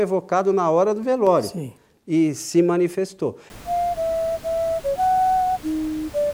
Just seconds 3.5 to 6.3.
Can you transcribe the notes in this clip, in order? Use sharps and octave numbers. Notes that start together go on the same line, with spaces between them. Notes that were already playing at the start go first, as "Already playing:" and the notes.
F5
E5
E5
C#5
F#5
D#4
D5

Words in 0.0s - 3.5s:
evocado na hora do velório Sim. e se manifestou.